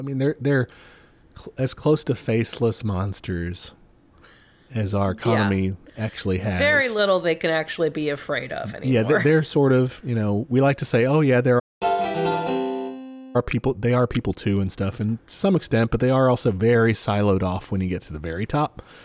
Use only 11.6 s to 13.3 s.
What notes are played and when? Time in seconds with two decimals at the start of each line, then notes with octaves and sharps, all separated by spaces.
11.82 G2 F4 A4
11.99 G3 E4 G4
12.15 E3 G4
12.25 D4 F4
12.31 G2
12.46 G2 C4